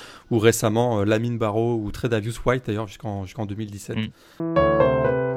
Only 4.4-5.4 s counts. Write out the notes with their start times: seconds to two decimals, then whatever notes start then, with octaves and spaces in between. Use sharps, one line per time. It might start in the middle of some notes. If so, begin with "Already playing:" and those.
Already playing: E3
4.56 D2 C#5
4.80 C3 C5
5.04 C3 B4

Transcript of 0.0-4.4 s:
ou récemment Lamine Barrow ou Tredavious White d'ailleurs jusqu'en jusqu'en 2017. Mm.